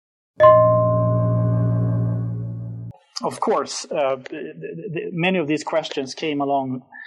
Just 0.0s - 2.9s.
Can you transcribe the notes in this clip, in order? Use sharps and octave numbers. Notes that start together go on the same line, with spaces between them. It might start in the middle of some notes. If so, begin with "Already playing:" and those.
A#1 F#2 D#5 C6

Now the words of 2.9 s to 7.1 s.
of course, uh, the, the, many of these questions came along